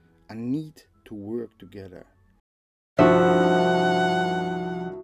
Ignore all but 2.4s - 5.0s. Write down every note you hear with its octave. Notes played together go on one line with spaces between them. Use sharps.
C2 G2 D#3 F3 F#4 E5 F#5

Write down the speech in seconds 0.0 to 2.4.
and need to work together